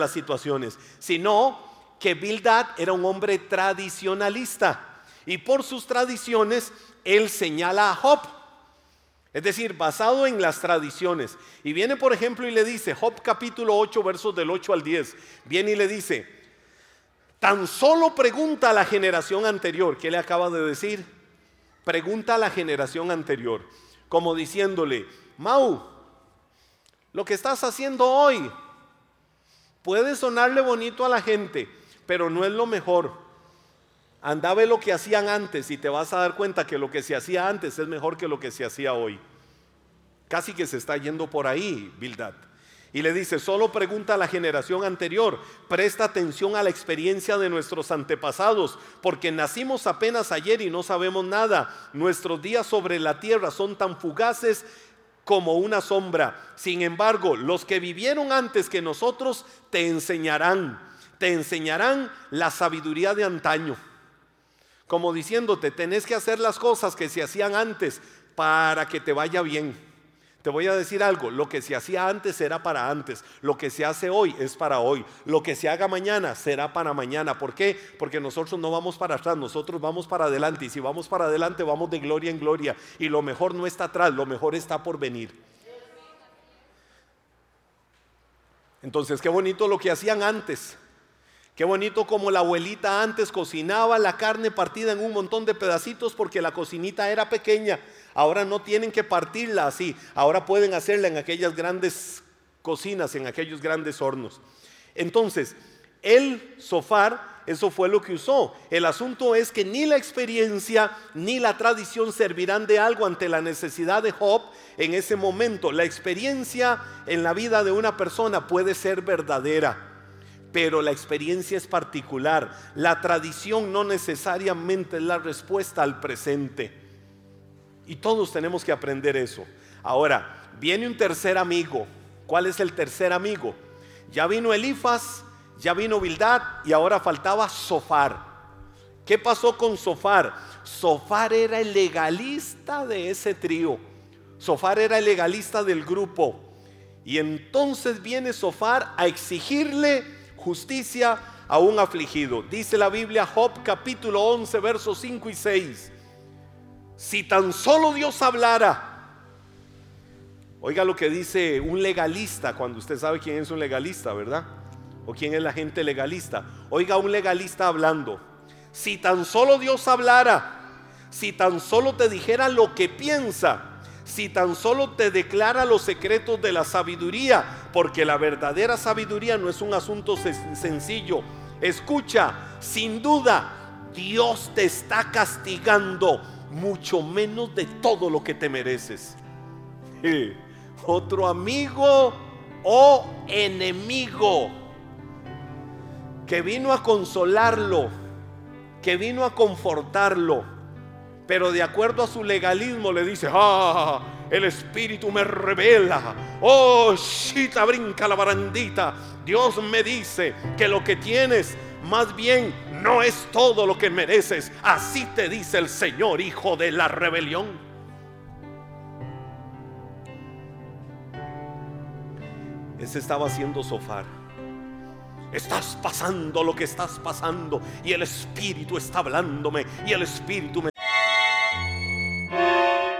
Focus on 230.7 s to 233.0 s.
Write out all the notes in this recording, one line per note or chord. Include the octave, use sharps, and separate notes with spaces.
E5 F#5 A5 C#6 A#6 C7
F2 C#7
F4 F#4 C#5 D#5 A5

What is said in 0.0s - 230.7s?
las situaciones, sino que Bildad era un hombre tradicionalista. Y por sus tradiciones, él señala a Job es decir, basado en las tradiciones. Y viene, por ejemplo, y le dice, Job capítulo 8, versos del 8 al 10, viene y le dice, tan solo pregunta a la generación anterior, ¿qué le acaba de decir? Pregunta a la generación anterior, como diciéndole, Mau, lo que estás haciendo hoy puede sonarle bonito a la gente, pero no es lo mejor. Anda ve lo que hacían antes y te vas a dar cuenta que lo que se hacía antes es mejor que lo que se hacía hoy. Casi que se está yendo por ahí, Bildad. Y le dice, solo pregunta a la generación anterior, presta atención a la experiencia de nuestros antepasados, porque nacimos apenas ayer y no sabemos nada. Nuestros días sobre la tierra son tan fugaces como una sombra. Sin embargo, los que vivieron antes que nosotros te enseñarán, te enseñarán la sabiduría de antaño como diciéndote, tenés que hacer las cosas que se hacían antes para que te vaya bien. Te voy a decir algo, lo que se hacía antes era para antes, lo que se hace hoy es para hoy, lo que se haga mañana será para mañana. ¿Por qué? Porque nosotros no vamos para atrás, nosotros vamos para adelante y si vamos para adelante vamos de gloria en gloria y lo mejor no está atrás, lo mejor está por venir. Entonces, qué bonito lo que hacían antes. Qué bonito como la abuelita antes cocinaba la carne partida en un montón de pedacitos porque la cocinita era pequeña. Ahora no tienen que partirla así. Ahora pueden hacerla en aquellas grandes cocinas, en aquellos grandes hornos. Entonces, el sofar, eso fue lo que usó. El asunto es que ni la experiencia ni la tradición servirán de algo ante la necesidad de Job en ese momento. La experiencia en la vida de una persona puede ser verdadera pero la experiencia es particular. La tradición no necesariamente es la respuesta al presente. Y todos tenemos que aprender eso. Ahora, viene un tercer amigo. ¿Cuál es el tercer amigo? Ya vino Elifas, ya vino Bildad y ahora faltaba Sofar. ¿Qué pasó con Sofar? Sofar era el legalista de ese trío. Sofar era el legalista del grupo. Y entonces viene Sofar a exigirle justicia a un afligido. Dice la Biblia Job capítulo 11 versos 5 y 6. Si tan solo Dios hablara, oiga lo que dice un legalista, cuando usted sabe quién es un legalista, ¿verdad? O quién es la gente legalista. Oiga un legalista hablando. Si tan solo Dios hablara, si tan solo te dijera lo que piensa, si tan solo te declara los secretos de la sabiduría, porque la verdadera sabiduría no es un asunto sencillo. Escucha, sin duda, Dios te está castigando mucho menos de todo lo que te mereces. Otro amigo o enemigo que vino a consolarlo, que vino a confortarlo pero de acuerdo a su legalismo le dice, ah, el Espíritu me revela, oh, chita brinca la barandita, Dios me dice que lo que tienes más bien no es todo lo que mereces, así te dice el Señor, hijo de la rebelión. Ese estaba haciendo sofar. Estás pasando lo que estás pasando y el Espíritu está hablándome y el Espíritu me